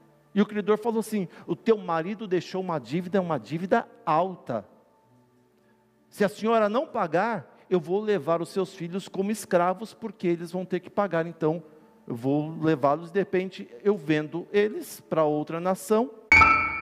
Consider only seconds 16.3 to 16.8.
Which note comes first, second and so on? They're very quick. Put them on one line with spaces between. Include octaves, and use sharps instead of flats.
C#7 D7 E6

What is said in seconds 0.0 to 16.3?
E o credor falou assim: o teu marido deixou uma dívida, uma dívida alta. Se a senhora não pagar, eu vou levar os seus filhos como escravos, porque eles vão ter que pagar então eu vou levá-los, de repente eu vendo eles para outra nação